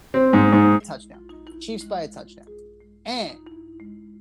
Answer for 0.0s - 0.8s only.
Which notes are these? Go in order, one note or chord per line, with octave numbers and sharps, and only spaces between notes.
C4
G#2
G#2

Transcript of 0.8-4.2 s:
touchdown. Chiefs by a touchdown. And